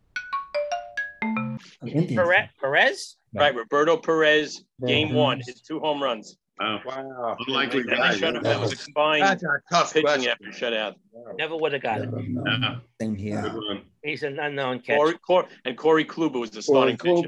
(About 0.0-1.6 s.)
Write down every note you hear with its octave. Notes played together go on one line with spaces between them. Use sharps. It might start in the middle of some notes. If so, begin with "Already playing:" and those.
F#6
C#6
D5
F5
G#6
A3
C3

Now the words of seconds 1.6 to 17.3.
Indians. Perez. Perez? Right, Roberto Perez, game one, his two home runs. Wow. Wow. Unlikely That guy. was, shut- that was a combined That's a tough pitching question. after shutout. Never would have got it. Yeah, Same here. He's an unknown catcher. Corey, Cor- and Corey Kluber was the Corey starting pitcher.